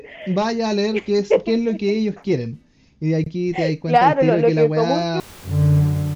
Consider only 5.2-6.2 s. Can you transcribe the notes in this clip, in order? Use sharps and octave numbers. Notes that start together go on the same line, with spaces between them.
F#2 D3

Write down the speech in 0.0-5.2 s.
vaya a leer qué es, qué es lo que ellos quieren. Y de aquí te das cuenta Claro, lo, tiro lo que que la común que